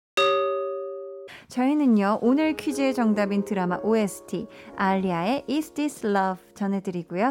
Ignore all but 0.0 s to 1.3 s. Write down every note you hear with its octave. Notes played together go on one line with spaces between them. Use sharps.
G4 C#5 D#6